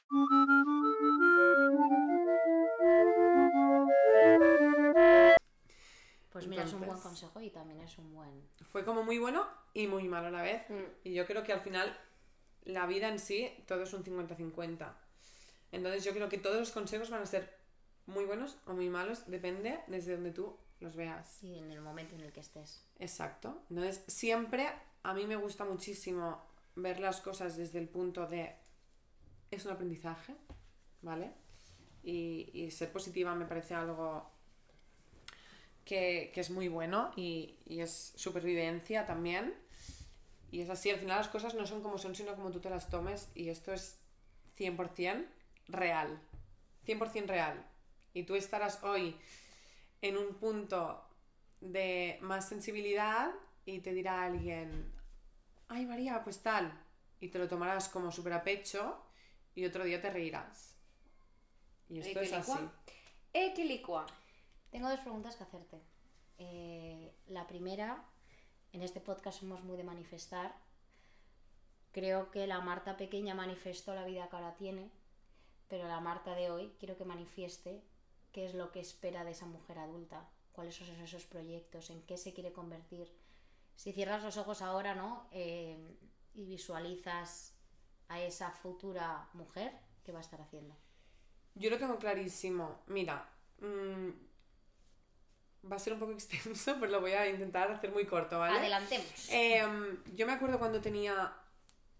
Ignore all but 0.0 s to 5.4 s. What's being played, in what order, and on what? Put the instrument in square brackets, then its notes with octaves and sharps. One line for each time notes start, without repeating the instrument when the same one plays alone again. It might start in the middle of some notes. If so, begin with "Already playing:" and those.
[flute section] C#4 D6
C#4 E6
C#4 F6
D4 D6
A4 E6
D4 E6
F4 F6
C#5
C#4
D4
A5
D4 G5
F4 F5
A#4 E5
E4
A#4
F4 E5
A4
F5
F4
C#4
C#4
C#5
C#5 F5
A4
E5
E4
C#5 D5
D4
D4
F4 E5
C#5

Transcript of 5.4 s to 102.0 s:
Pues mira, es un buen consejo y también es un buen... Fue como muy bueno y muy malo a la vez. Mm. Y yo creo que al final la vida en sí, todo es un 50-50. Entonces yo creo que todos los consejos van a ser muy buenos o muy malos, depende desde donde tú los veas. Sí, en el momento en el que estés. Exacto. Entonces siempre a mí me gusta muchísimo ver las cosas desde el punto de es un aprendizaje, ¿vale? Y, y ser positiva me parece algo que, que es muy bueno y, y es supervivencia también. Y es así, al final las cosas no son como son, sino como tú te las tomes. Y esto es 100% real. 100% real. Y tú estarás hoy en un punto de más sensibilidad y te dirá alguien, ay María, pues tal. Y te lo tomarás como súper a pecho y otro día te reirás. Y esto es así. Equilicua. Tengo dos preguntas que hacerte. Eh, la primera, en este podcast somos muy de manifestar. Creo que la Marta pequeña manifestó la vida que ahora tiene, pero la Marta de hoy quiero que manifieste qué es lo que espera de esa mujer adulta, cuáles son esos proyectos, en qué se quiere convertir. Si cierras los ojos ahora, ¿no? Eh, y visualizas a esa futura mujer, ¿qué va a estar haciendo? Yo lo tengo clarísimo. Mira, mm, va a ser un poco extenso, pero lo voy a intentar hacer muy corto, ¿vale? Adelantemos. Em, yo me acuerdo cuando tenía